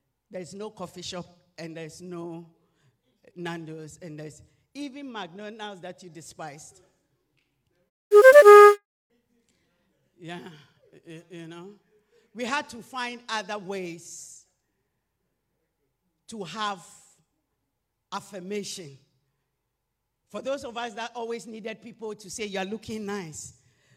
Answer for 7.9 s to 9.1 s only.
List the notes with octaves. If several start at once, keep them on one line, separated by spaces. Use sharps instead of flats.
G#4
C5
D5
G#4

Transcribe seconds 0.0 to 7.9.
there's no coffee shop and there's no Nando's and there's even McDonald's that you despised.